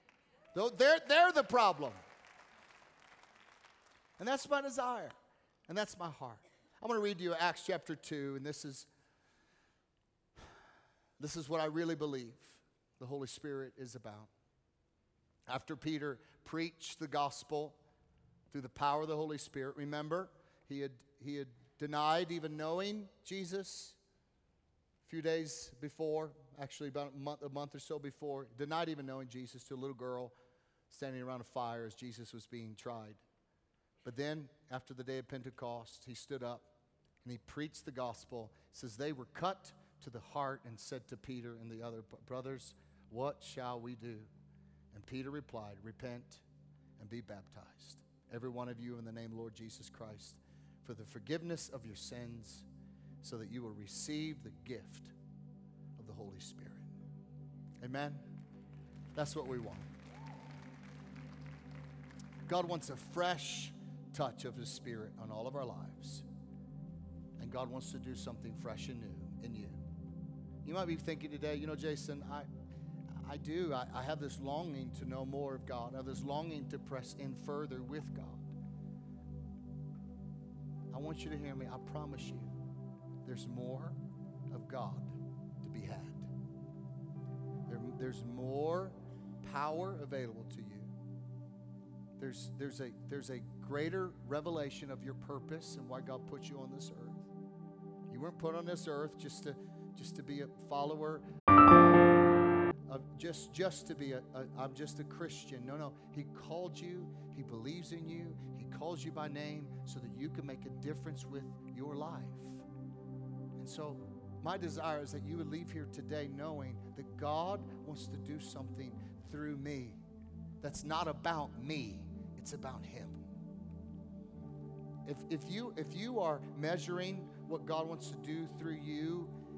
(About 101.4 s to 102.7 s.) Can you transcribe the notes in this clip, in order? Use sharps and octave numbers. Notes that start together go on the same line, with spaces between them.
G2 D6
E6
F3 D6
F3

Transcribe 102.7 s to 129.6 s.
of just, just to be a, a I'm just a Christian. No, no. He called you. He believes in you. He calls you by name so that you can make a difference with your life. And so my desire is that you would leave here today knowing that God wants to do something through me that's not about me, it's about Him. If, if, you, if you are measuring what God wants to do through you,